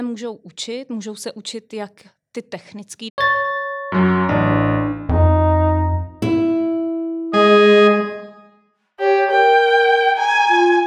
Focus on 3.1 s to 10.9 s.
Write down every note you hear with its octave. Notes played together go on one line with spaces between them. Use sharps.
C#5 A6
F#2 F#3
A1 D4
F2 D#4
E4
G#3 G#4 D#5
G4 C#5
A#4 G5
G#5 A#5
F4